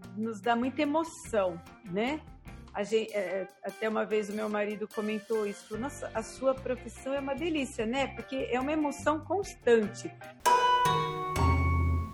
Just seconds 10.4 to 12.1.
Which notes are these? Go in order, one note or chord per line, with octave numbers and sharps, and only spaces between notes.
F#3 A#4 B4 B5
D#3 F#4 A#4
E2 C3 A3 C#4 G4 A#5 C#6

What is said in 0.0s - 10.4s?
nos dá muita emoção, né? Gente, é, até uma vez o meu marido comentou isso, nossa, a sua profissão é uma delícia, né? Porque é uma emoção constante,